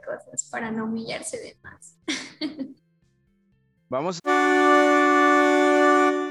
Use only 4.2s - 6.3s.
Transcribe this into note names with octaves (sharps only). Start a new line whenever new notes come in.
D4 F#4 D5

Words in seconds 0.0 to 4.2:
cosas para no humillarse de más. vamos